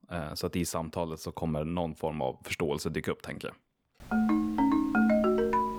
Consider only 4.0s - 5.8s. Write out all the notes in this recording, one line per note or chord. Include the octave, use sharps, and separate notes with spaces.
A3
D#4
C#4
D#4
A3
D#5
F#4
A#4
B5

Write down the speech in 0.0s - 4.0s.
Eh, Så att i samtalet så kommer någon form av förståelse dyka upp, tänker jag.